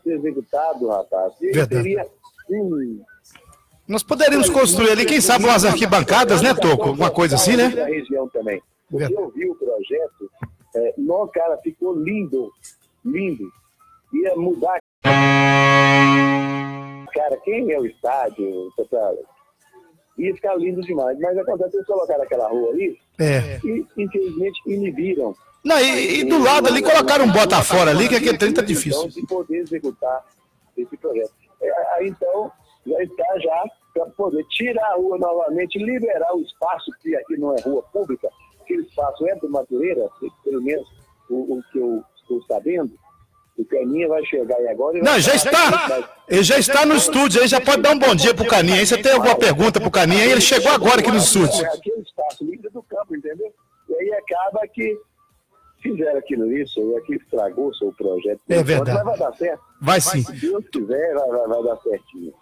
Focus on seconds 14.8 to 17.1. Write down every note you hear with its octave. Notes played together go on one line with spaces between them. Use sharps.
C#3 C#4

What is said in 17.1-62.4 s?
cara, quem é o estádio, ia ficar lindo demais. Mas acontece, eles colocaram aquela rua ali é. e, infelizmente, inibiram. Não, e, e do lado ali colocaram um bota fora ali, que aquele trem tá difícil. De poder executar esse projeto. É, aí, então, já está já para poder tirar a rua novamente, liberar o espaço, que aqui não é rua pública, aquele espaço é do Madureira, pelo menos o, o que eu estou sabendo, o Caninha vai chegar aí agora. Não, já está. Ele já está no estúdio aí, já pode dar um bom dia pro Caninha. Aí você tem alguma pergunta pro Caninha? Ele chegou agora aqui no estúdio. É aquele espaço livre do campo, entendeu? E aí acaba que fizeram aquilo isso, e aqui estragou o seu projeto. É verdade. Mas vai dar certo. Vai sim. Se Deus quiser, vai, vai, vai dar certinho.